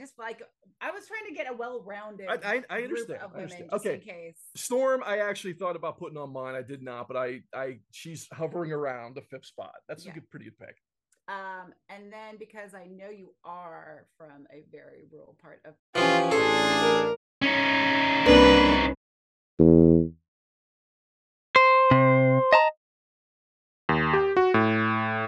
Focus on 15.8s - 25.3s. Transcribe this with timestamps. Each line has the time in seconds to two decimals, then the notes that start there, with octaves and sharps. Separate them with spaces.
15.95 E3 F3 C#4 F4 G4
16.31 A1 D4 G#4 A4 C6
16.82 A#4
17.42 C#4 D#4
18.26 C2 A#3 D4 B4
19.59 E2
21.56 C5
21.91 C3
22.53 D#5 A5 A#5
23.89 D#2
24.13 G4
24.37 F#4
24.54 A2